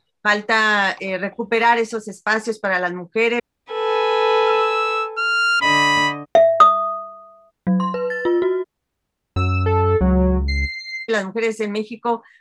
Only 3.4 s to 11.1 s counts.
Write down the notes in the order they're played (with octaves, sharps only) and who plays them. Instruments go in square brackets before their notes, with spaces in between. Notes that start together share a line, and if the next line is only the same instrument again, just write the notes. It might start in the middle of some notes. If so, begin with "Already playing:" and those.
[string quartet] A4 B4 G#5
[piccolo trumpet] E6
F6
[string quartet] D3 D#5 [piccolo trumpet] B5
[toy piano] E5
D#6
[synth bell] F#3
C6
B4
A6
F4
F#4
[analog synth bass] F#2 [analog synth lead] E6
[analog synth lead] A4
[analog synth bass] C#2 [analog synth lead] F#3
[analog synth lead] C7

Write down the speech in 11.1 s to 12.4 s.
Las mujeres en México